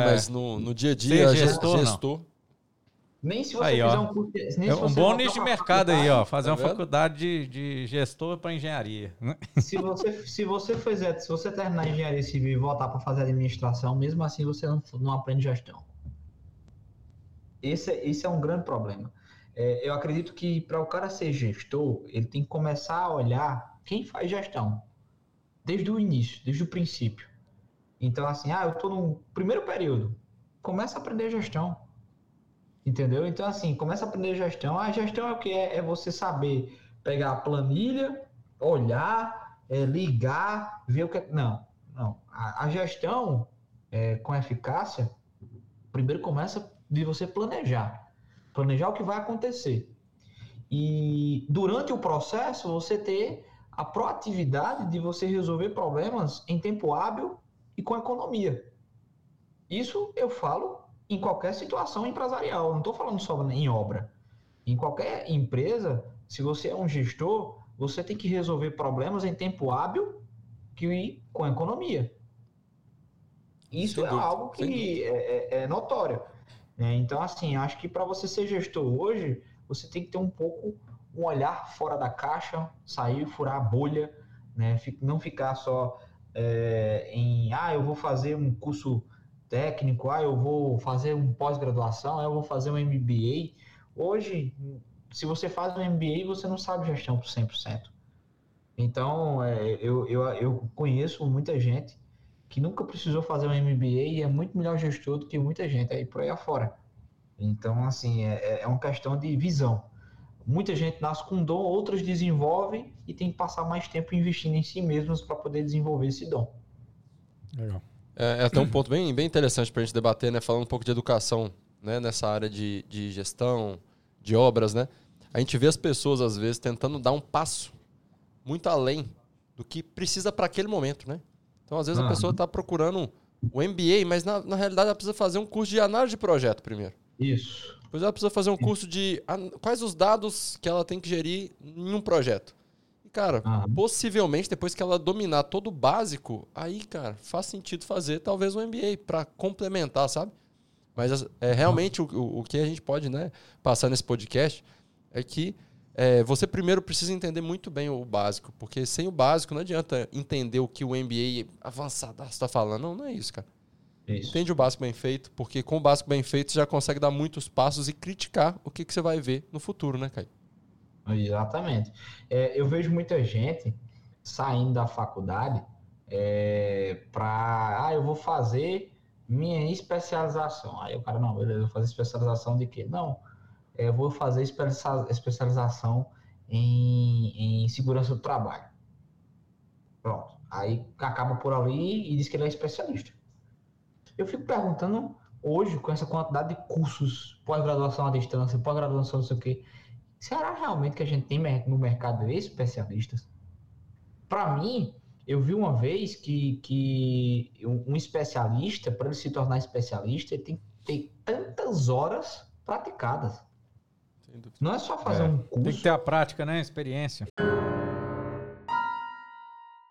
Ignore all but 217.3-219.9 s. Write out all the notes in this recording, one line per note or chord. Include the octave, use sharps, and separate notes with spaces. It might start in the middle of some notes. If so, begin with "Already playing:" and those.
F1 A#1 G2 G#3 F#6 G#6
A#5 B5 F6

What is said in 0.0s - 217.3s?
Mas no, no dia a dia, Ser gestor, gestor nem se você aí, fizer ó. um curso. Nem é um bom nicho de mercado aí, ó. Fazer tá uma vendo? faculdade de, de gestor para engenharia. Se você, se você fizer, se você terminar engenharia civil e voltar para fazer administração, mesmo assim você não, não aprende gestão. Esse, é, esse é um grande problema. É, eu acredito que para o cara ser gestor, ele tem que começar a olhar quem faz gestão desde o início, desde o princípio. Então, assim, ah, eu estou no primeiro período, começa a aprender gestão. Entendeu? Então, assim, começa a aprender gestão. A gestão é o que? É, é você saber pegar a planilha, olhar, é, ligar, ver o que. É, não, não. A, a gestão é, com eficácia, primeiro começa de você planejar. Planejar o que vai acontecer. E durante o processo, você ter a proatividade de você resolver problemas em tempo hábil e com economia. Isso eu falo em qualquer situação empresarial, não estou falando só em obra. Em qualquer empresa, se você é um gestor, você tem que resolver problemas em tempo hábil e com economia. Isso é algo que é, é, é, notório. Né? Então, assim, acho que para você ser gestor hoje, você tem que ter um pouco um olhar fora da caixa, sair, furar a bolha, né? não ficar só é, em, ah, eu vou fazer um curso técnico, ah, eu vou fazer um pós-graduação, ah, eu vou fazer um MBA. Hoje, se você faz um MBA, você não sabe gestão por 100%. Então, é, eu, eu, eu conheço muita gente que nunca precisou fazer um MBA e é muito melhor gestor do que muita gente aí por aí afora. Então, assim, é, é uma questão de visão. Muita gente nasce com dom, outras desenvolvem e tem que passar mais tempo investindo em si mesmos para poder desenvolver esse dom. Legal. É, é até um ponto bem, bem interessante para a gente debater, né? Falando um pouco de educação, né? Nessa área de, de gestão, de obras, né? A gente vê as pessoas, às vezes, tentando dar um passo muito além do que precisa para aquele momento, né? Então, às vezes, ah. a pessoa está procurando o MBA, mas na, na realidade ela precisa fazer um curso de análise de projeto primeiro. Isso. Depois ela precisa fazer um curso de quais os dados que ela tem que gerir em um projeto. E, cara, ah. possivelmente depois que ela dominar todo o básico, aí, cara, faz sentido fazer talvez um MBA para complementar, sabe? Mas é, realmente o, o, o que a gente pode né, passar nesse podcast é que é, você primeiro precisa entender muito bem o básico, porque sem o básico não adianta entender o que o MBA avançado está falando. Não, não é isso, cara. Isso. Entende o básico bem feito, porque com o básico bem feito você já consegue dar muitos passos e criticar o que, que você vai ver no futuro, né, Caio? Exatamente. É, eu vejo muita gente saindo da faculdade é, para, ah, eu vou fazer minha especialização. Aí o cara, não, beleza, eu vou fazer especialização de quê? Não, é, eu vou fazer especialização em, em segurança do trabalho. Pronto. Aí acaba por ali e diz que ele é especialista. Eu fico perguntando hoje, com essa quantidade de cursos, pós-graduação à distância, pós-graduação não sei o quê, será realmente que a gente tem no mercado especialistas? Para mim, eu vi uma vez que, que um especialista, para ele se tornar especialista, ele tem que ter tantas horas praticadas. Não é só fazer é. um curso. Tem que ter a prática, né? Experiência.